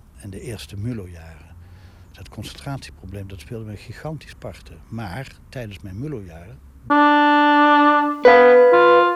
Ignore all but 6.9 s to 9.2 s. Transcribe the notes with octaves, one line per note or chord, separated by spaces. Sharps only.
D4
B3 B4 F5
F4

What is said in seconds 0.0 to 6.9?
En de eerste MULO-jaren. Dat concentratieprobleem, dat speelde me gigantisch parten. Maar tijdens mijn MULO-jaren